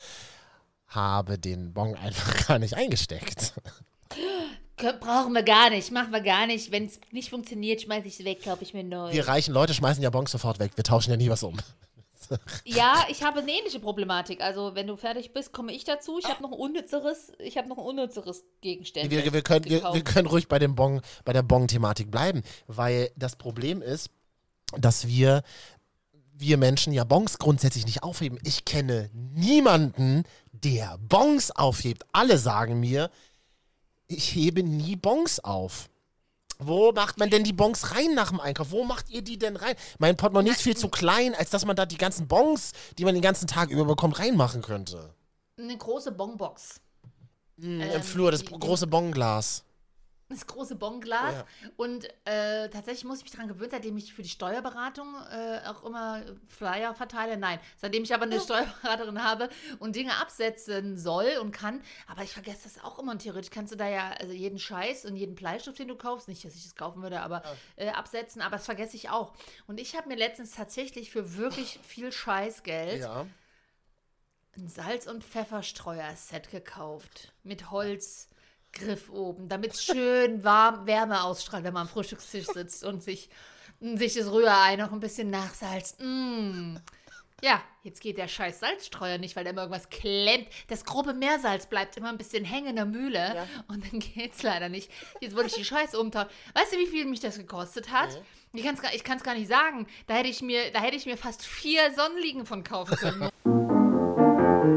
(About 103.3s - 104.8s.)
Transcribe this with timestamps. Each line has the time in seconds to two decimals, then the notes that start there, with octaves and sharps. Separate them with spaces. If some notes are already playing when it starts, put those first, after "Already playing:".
103.45 A#2
103.69 G#3 B3 D4
103.92 F2
104.15 D#3 A#3 D4
104.38 F2
104.61 D#3